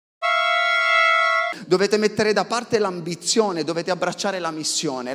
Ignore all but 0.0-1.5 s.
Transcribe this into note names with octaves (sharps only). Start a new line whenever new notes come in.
E5 F5 C#6 E6